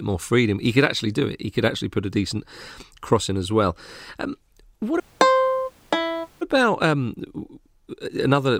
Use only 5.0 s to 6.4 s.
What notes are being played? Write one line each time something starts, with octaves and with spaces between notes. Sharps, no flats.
C5
E4